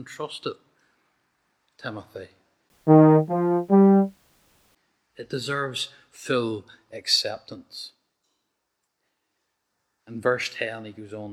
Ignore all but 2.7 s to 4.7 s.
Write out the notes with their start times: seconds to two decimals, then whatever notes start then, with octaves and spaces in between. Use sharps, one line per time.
2.87 D#3
3.28 F3
3.71 G3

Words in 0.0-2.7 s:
trust it, Timothy.